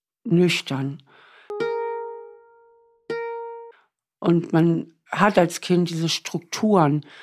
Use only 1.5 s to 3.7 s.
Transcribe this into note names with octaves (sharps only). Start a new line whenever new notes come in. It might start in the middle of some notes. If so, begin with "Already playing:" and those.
Already playing: G#4
A#4
A#4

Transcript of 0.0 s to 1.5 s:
nüchtern.